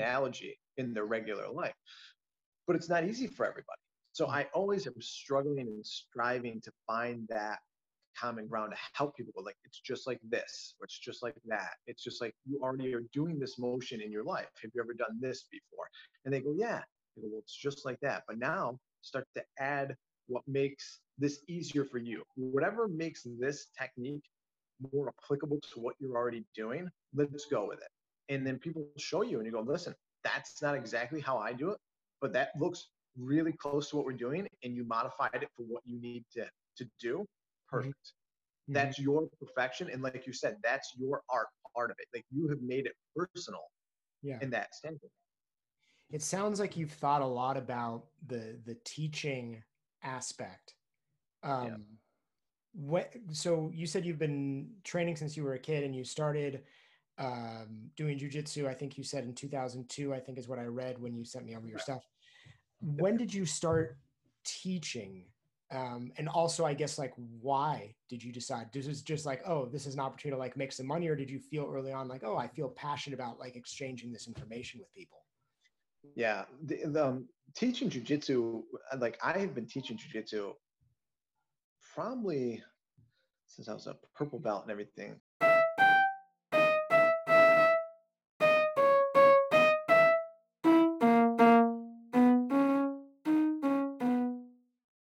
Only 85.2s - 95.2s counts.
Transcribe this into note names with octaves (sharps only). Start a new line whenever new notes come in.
E5
G5
D#5
E5
E5
D#5
C#5
C#5
D#5
E5
E4
A#3
A#3
B3
C#4
D#4
C#4
B3